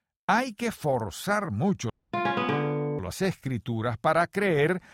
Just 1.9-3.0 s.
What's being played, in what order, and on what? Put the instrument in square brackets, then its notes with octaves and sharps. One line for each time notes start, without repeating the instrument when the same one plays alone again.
[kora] F4
C#4
B3
D3